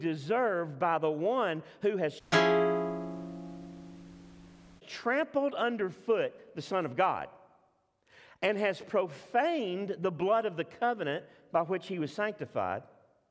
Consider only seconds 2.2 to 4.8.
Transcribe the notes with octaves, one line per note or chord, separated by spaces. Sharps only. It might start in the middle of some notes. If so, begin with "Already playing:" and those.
F3 C#4 E4 G#4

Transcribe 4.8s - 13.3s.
trampled underfoot the Son of God and has profaned the blood of the covenant by which he was sanctified